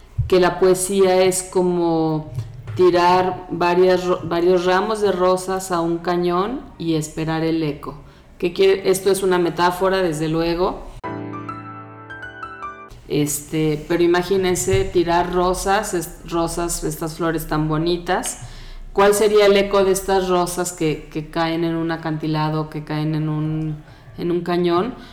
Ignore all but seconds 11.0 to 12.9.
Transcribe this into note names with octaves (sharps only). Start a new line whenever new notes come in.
A2 E3 G3 D4 B5
D6
E6
G6
F#6
E6
D6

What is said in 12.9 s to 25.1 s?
este, pero imagínense tirar rosas, rosas, estas flores tan bonitas, ¿Cuál sería el eco de estas rosas que, caen en un acantilado, que caen en un, cañón?